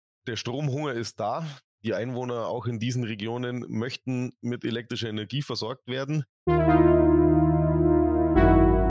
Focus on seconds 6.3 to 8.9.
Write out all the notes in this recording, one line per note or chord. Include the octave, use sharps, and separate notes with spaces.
D#2 D#3 F4
E4
D#4 F4
G#1 F#2 D#3 E4 F#4